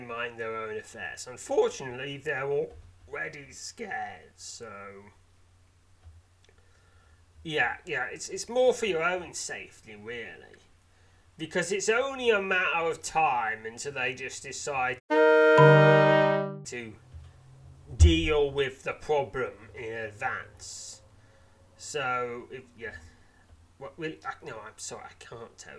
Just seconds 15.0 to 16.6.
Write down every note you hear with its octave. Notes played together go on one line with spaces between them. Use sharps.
D#4 A#4
D3 G3 B5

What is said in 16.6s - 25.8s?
to deal with the problem in advance. So, if yeah, what really? I, no, I'm sorry, I can't tell